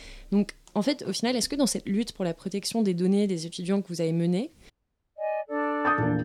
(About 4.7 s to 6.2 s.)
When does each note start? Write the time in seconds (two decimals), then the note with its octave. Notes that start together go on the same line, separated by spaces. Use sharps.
5.17 D5 D#5 G#5
5.47 D4 A4 D5
5.85 D#6 G6 A6
5.98 A#1 E2 A#3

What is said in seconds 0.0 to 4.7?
Donc, en fait, au final, est-ce que dans cette lutte pour la protection des données des étudiants que vous avez menée,